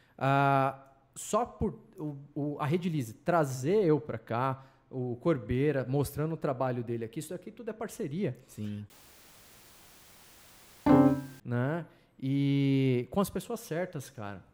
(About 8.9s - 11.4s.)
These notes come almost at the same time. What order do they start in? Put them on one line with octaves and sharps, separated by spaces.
D4 C4 C#3